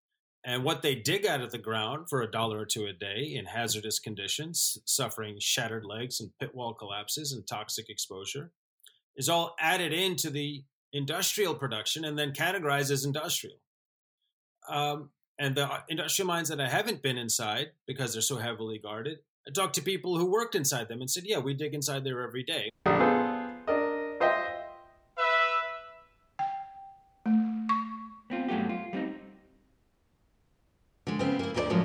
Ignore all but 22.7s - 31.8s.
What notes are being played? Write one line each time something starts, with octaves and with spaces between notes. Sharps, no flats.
A#1 D3 G3 D4 D#6
B3 F4 G#4 A4 C5
D4 A#4 D#5
F4 C5 D#5 E5 G5
B4 E5
G5
A3
C#6
B3 C4 F4
G2 F#3 A3 B3 G4
F4
G3 B3 C4 D#4
D3 G#3
C#3 B3 C4
A#3 E4
D2 A#2 D3 A#4 C5 D5
A2 D3 F3 F#3 G#3 A#3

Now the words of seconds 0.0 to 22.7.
And what they dig out of the ground for a dollar or two a day in hazardous conditions, suffering shattered legs and pit wall collapses and toxic exposure, is all added into the industrial production and then categorized as industrial. Um, and the industrial mines that I haven't been inside because they're so heavily guarded, I talked to people who worked inside them and said, yeah, we dig inside there every day.